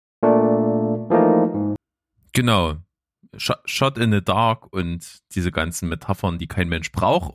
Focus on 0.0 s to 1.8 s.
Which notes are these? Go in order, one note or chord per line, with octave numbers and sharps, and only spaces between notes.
A#2 A3 D4
E3 F3 A3 A#3 D#4
G#2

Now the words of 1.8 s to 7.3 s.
Genau. Sh- Shot in the Dark und diese ganzen Metaphern, die kein Mensch braucht.